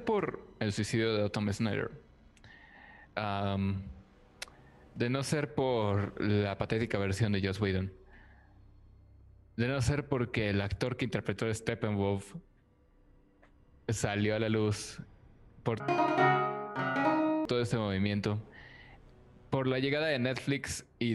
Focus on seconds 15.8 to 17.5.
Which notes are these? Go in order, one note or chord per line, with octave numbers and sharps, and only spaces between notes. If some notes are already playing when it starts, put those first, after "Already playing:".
Already playing: C#3 G#3
F4
D#4
F4
C#3 G#3 F#4
C3 F#3
C#4
D#4